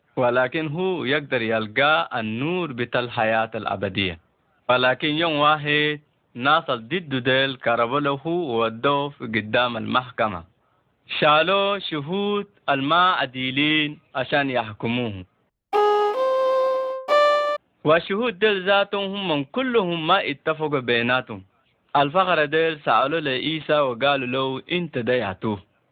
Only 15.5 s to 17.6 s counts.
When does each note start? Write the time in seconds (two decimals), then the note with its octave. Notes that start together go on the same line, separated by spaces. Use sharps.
15.73 G#4
16.17 C5
17.09 D5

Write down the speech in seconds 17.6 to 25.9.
وشهود ديل ذاتهم هم كلهم ما اتفقوا بيناتهم. الفقرة ديل سألوا لعيسى وقالوا له انت ديعتوه